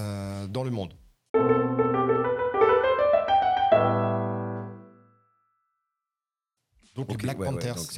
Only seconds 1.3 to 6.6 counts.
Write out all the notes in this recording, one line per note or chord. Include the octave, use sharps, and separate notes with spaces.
B2 A3 C4 A4
A4
A4
G4
A4
B4
B4
G4
A4
B4
C5
D5
E5
G5
F#5
G5
A2 G3 B3 E5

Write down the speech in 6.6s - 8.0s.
Donc les Black ouais, ouais, Panthers,